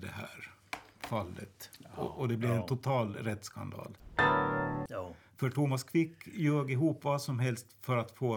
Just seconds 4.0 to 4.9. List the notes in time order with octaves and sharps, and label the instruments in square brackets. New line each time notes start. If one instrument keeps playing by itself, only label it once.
[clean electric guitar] A2 D3 F#3 [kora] B3 E4 [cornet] A#4 [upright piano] A6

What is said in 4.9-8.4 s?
Ja. För Thomas Quick ljög ihop vad som helst för att få